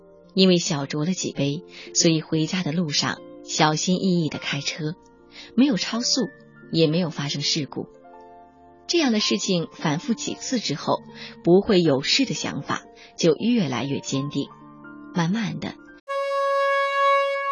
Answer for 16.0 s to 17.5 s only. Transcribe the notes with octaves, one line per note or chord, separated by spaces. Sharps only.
C#5